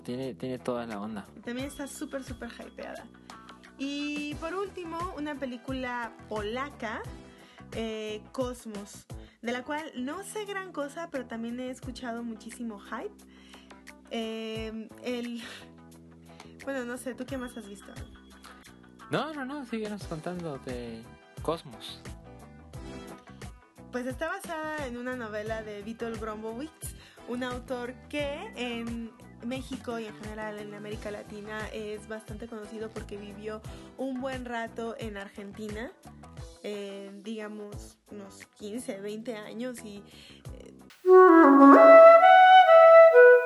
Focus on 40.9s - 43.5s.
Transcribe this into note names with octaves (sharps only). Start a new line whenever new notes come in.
F#4
E4
C#4
C#4
E5
F#5
E5
B4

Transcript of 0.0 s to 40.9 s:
Tiene, tiene toda la onda. También está súper, súper hypeada. Y por último, una película polaca, eh, Cosmos, de la cual no sé gran cosa, pero también he escuchado muchísimo hype. Eh, el... Bueno, no sé, ¿tú qué más has visto? No, no, no, síguenos contando de Cosmos. Pues está basada en una novela de Witold Grombowitz, un autor que en México y en general en América Latina es bastante conocido porque vivió un buen rato en Argentina, eh, digamos unos 15, 20 años y eh,